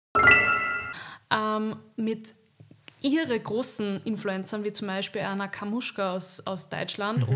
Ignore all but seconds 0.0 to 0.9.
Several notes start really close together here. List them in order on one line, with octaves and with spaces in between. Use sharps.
E6 C7 F6 B6 E7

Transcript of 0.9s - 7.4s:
ähm, mit ihre großen Influencern, wie zum Beispiel Anna Kamuschka aus, aus Deutschland mhm.